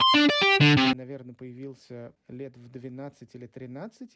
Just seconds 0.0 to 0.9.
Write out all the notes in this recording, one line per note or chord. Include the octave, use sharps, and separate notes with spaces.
C6
D4
D5
G4
D3
C3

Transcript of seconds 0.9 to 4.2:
наверное, появился лет в 12 или 13.